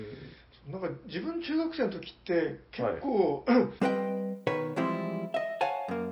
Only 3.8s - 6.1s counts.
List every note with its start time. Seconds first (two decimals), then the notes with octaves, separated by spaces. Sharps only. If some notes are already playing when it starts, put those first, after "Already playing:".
3.81 G3 C4 B4 D#5 G5
4.47 B2 D#3 B4 C#5
4.76 E3 F3 G3 G#3 C4 E4
5.34 D#5 E5
5.61 C#5 F5 F#5 G#5 A5
5.88 F#2 A#3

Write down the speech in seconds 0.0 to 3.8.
うん。なんか自分中学生の時って結構、